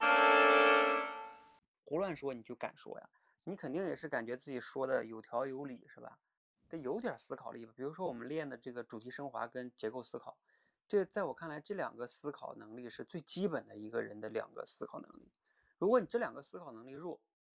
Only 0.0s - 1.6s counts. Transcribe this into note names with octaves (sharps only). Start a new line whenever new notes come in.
A3 A#3 C#4 D4 A4